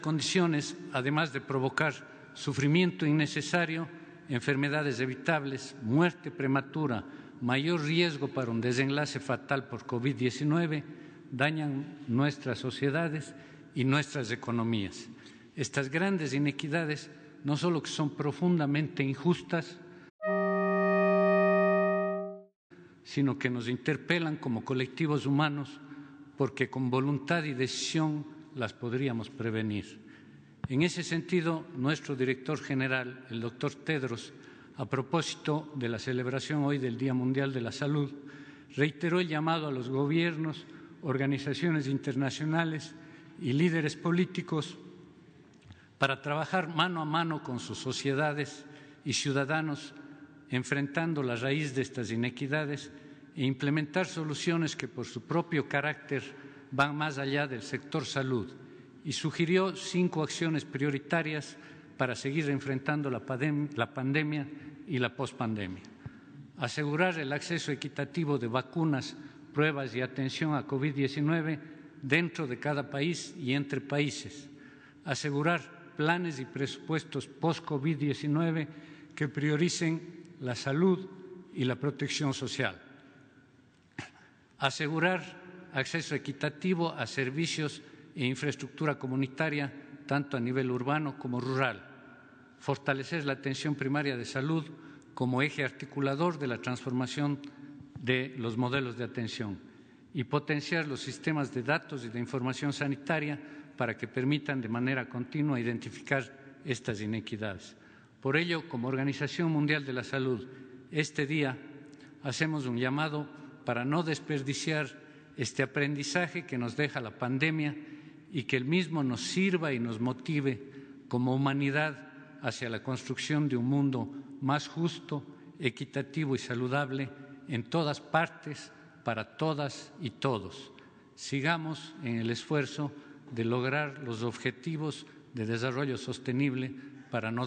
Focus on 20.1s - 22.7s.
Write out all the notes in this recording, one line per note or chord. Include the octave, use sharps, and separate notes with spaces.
F#3 G4 D#5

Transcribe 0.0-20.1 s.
condiciones, además de provocar sufrimiento innecesario, enfermedades evitables, muerte prematura, mayor riesgo para un desenlace fatal por COVID-19 dañan nuestras sociedades y nuestras economías. Estas grandes inequidades no solo son profundamente injustas,